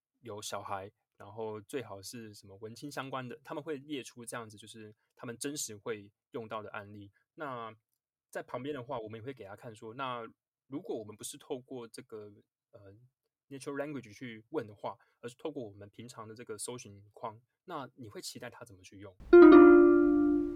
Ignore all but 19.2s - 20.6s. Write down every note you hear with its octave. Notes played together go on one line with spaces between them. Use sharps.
F4
D#4
D4 F4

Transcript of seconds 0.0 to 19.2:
有小孩。然后最好是什么文青相关的，他们会列出这样子，就是他们真实会用到的案例。那在旁边的话，我们也会给他看说，那如果我们不是透过这个呃 natural language 去问的话，而是透过我们平常的这个搜寻框，那你会期待它怎么去用？